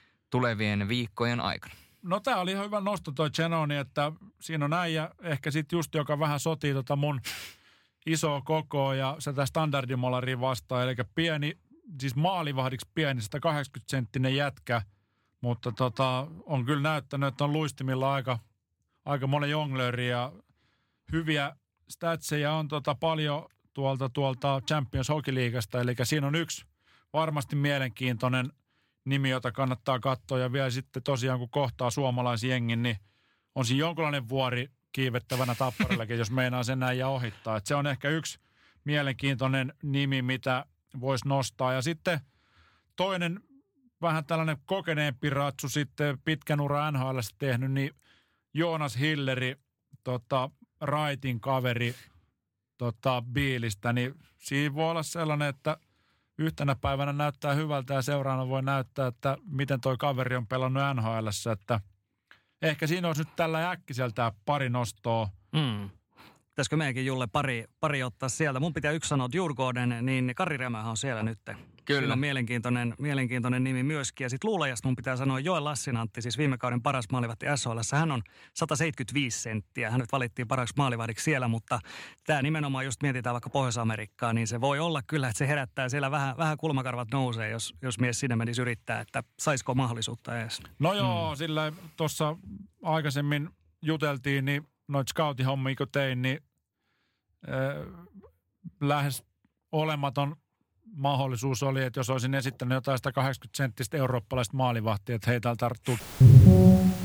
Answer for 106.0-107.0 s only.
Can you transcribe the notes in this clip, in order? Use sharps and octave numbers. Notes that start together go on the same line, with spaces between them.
C3
A2
C3
F#2
F#3